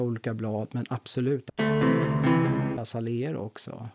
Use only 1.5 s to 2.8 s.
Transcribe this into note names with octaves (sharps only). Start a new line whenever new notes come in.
D2 A3
C3 E3
D2
C3 E3
C#2